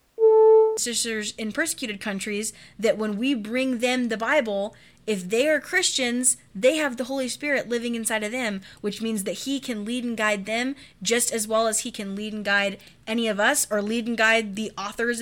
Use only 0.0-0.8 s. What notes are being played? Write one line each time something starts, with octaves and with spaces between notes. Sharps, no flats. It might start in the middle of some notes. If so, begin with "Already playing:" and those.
A4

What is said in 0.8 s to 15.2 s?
sisters in persecuted countries that when we bring them the Bible, if they are Christians, they have the Holy Spirit living inside of them, which means that He can lead and guide them just as well as He can lead and guide any of us or lead and guide the authors